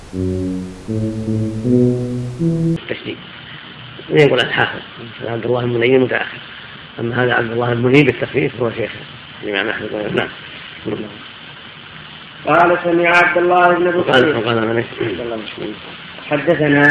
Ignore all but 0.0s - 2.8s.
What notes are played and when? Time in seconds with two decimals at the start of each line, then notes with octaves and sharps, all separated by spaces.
0.13 F#2
0.88 A2
1.27 A2
1.64 B2
2.40 E3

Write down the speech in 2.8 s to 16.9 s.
بالتشديد. يقول الحافظ. عبد الله بن منير متأخر. أما هذا عبد الله بن منير بالتخفيف هو شيخ الإمام أحمد. نعم. قال سمع عبد الله بن بكير قال قال حدثنا